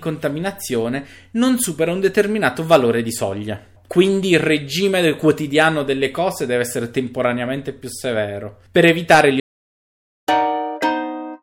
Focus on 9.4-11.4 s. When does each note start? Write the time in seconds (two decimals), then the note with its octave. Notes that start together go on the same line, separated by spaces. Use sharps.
10.28 D#4 A#4 D5 F#5
10.82 B3 D#4 C5